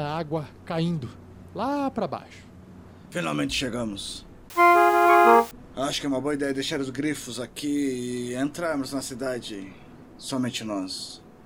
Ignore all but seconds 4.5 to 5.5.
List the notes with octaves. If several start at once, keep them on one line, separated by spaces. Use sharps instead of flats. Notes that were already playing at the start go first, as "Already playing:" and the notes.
F4 C6
G#4
F4
G#4 C#6
A#3 D#6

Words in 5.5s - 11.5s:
Acho que é uma boa ideia deixar os grifos aqui e entrarmos na cidade. Somente nós.